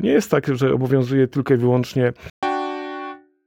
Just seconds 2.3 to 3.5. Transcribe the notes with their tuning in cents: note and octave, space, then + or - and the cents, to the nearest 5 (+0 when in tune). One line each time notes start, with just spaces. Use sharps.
D4 +0 F#4 +0 G5 +0